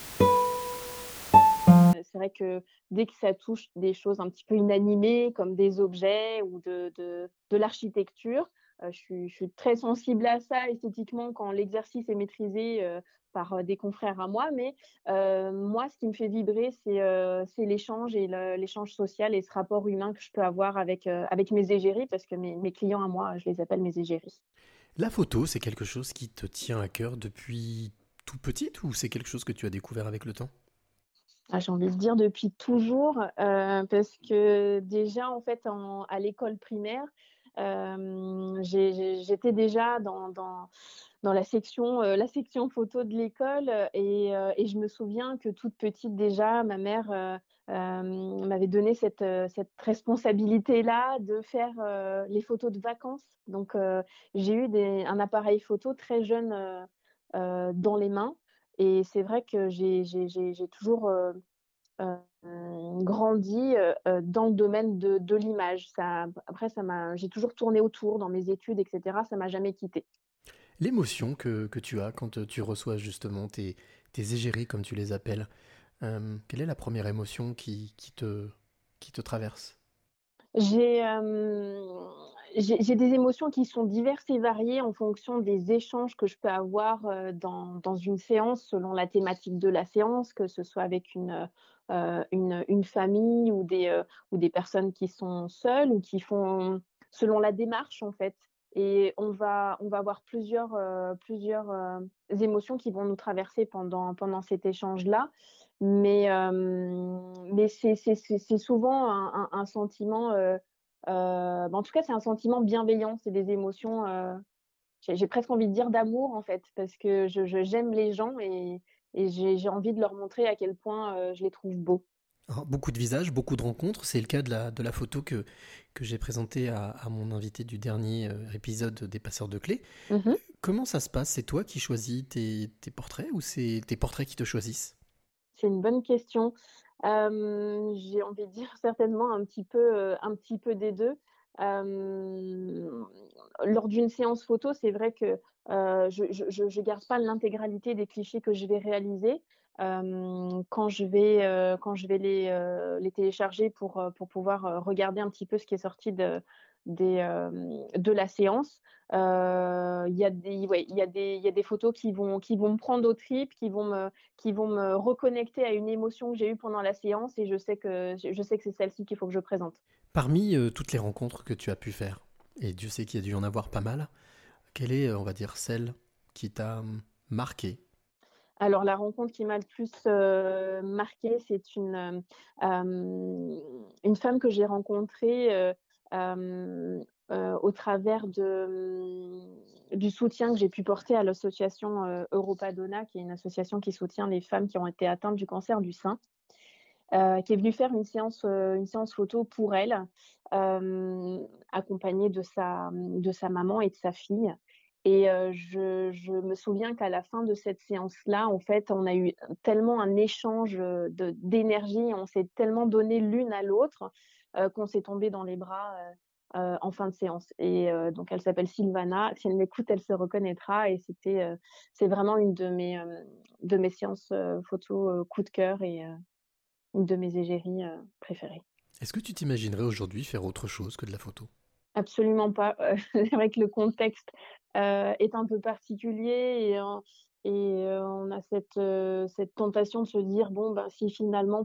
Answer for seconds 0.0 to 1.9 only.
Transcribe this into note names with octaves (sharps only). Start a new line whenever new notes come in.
B4
A5
F3